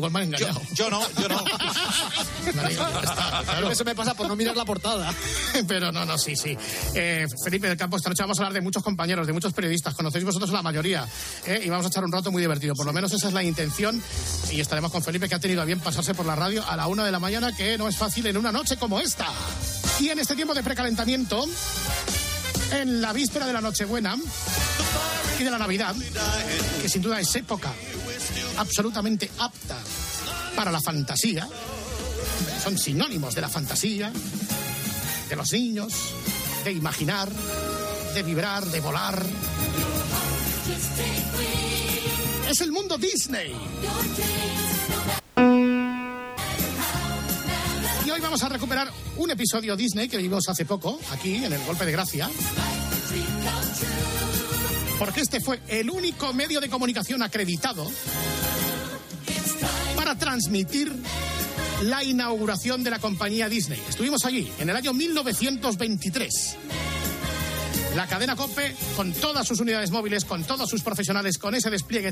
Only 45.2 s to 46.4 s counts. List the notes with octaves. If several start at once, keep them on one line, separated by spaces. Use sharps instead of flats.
B3